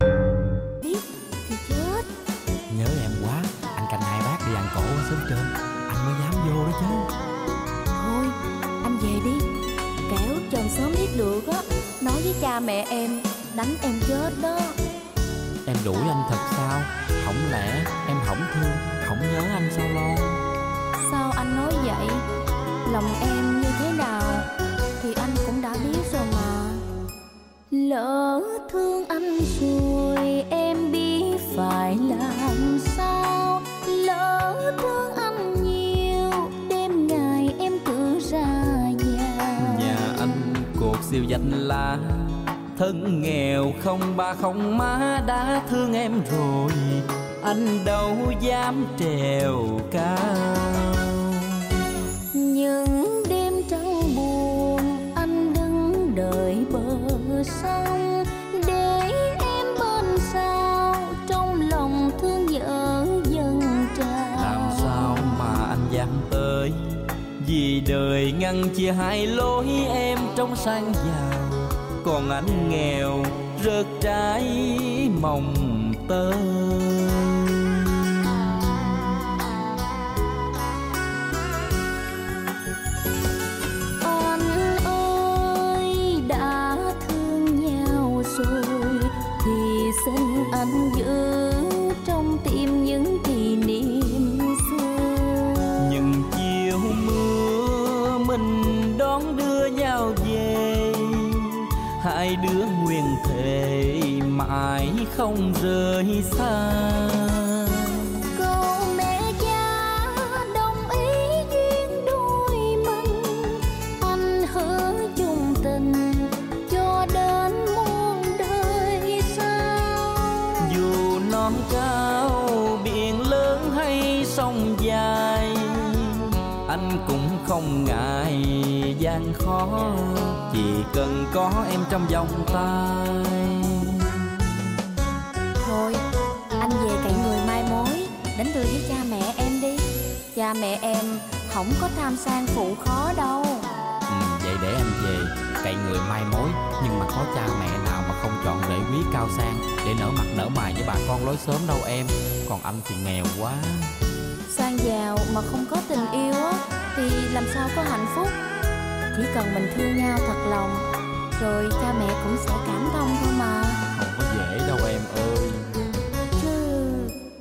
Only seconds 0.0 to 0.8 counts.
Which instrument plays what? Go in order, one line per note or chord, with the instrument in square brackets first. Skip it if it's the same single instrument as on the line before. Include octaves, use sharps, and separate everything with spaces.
[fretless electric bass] G#1 F#2 D3 [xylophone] C5